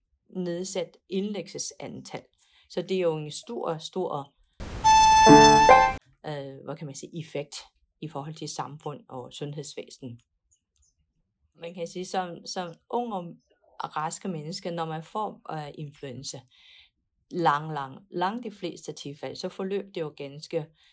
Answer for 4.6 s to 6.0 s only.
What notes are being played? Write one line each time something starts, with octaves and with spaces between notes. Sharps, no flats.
A5
D3 A3
C5 G5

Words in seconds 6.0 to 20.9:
øh, hvad kan man sige, effekt i forhold til samfund og sundhedsvæsen. Man kan sige, som, som ung og raske mennesker, når man får øh, influenza, lang, lang, lang de fleste tilfælde, så forløb det jo ganske